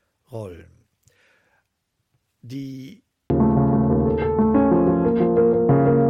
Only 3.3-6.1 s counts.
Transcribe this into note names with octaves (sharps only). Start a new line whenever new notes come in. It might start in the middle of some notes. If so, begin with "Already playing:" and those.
Already playing: D#2 C#3 F3
A3
C#3
A3
D#2
A4
A4
A3
C#4
F3
F3
A#3
F3
A#3
A#3
C#3
A#3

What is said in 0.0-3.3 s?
Rollen. Die